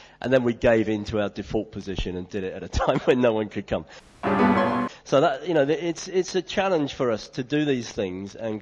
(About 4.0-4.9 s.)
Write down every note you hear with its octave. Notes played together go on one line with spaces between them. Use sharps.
A#1 G2 A#2 C#3 G3 D4
B1 G2 A#2 G3 B3
B1 A#2 B4 C#5 C6
B2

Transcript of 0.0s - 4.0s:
And then we gave in to our default position and did it at a time when no one could come.